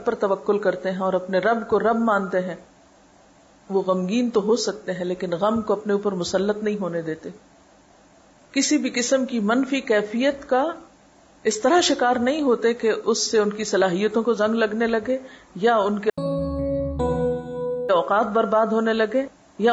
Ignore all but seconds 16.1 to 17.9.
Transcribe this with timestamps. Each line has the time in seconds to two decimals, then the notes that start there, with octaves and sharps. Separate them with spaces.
16.18 E3 C#4 C#5
16.38 D2
16.59 C#3
16.79 D2
16.99 E3 B3 B4